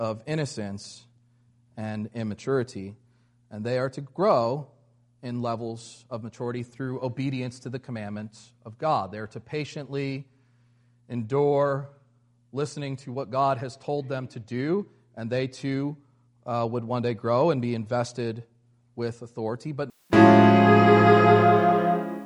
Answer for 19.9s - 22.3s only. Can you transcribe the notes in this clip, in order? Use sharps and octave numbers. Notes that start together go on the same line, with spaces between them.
A2 F3 G#3 C#4 E4 F#4 G#4 A5